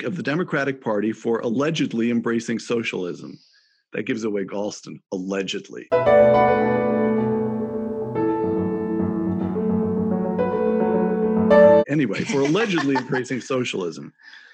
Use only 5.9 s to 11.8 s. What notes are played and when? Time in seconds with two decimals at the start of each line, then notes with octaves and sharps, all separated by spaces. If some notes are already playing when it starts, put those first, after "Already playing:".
5.92 B2 B4 E5
6.06 A3 D5 F#5
6.20 B2
6.34 B2 F#5 B5
6.48 A3 B4
6.62 B2
6.76 A3
6.90 A3
7.04 A3
7.18 B2
7.32 B2
7.46 A3
7.60 A3
7.73 A3
7.87 A3
8.02 B2
8.15 E3 A4
8.29 E3
8.44 F#2
8.57 F#2
8.72 A3
8.86 E3
9.00 F#2
9.14 E3
9.27 F#2
9.41 F#2
9.55 A3
9.69 F#2
9.83 F#2
9.97 F#2
10.11 F#3
10.24 F#3
10.39 F#3 B4
10.53 A3
10.67 A3
10.80 F#3
10.94 F#3
11.08 A3
11.23 A3
11.37 F#2
11.50 A3 A4 D5
11.64 A2